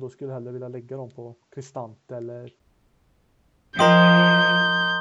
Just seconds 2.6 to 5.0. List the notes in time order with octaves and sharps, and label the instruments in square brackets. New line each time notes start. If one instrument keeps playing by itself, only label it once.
[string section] F3 [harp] A#4 D#5 G5 [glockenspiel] A#5 C6 D#6 [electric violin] G6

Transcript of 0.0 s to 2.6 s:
Då skulle jag hellre vilja lägga dem på Cristante eller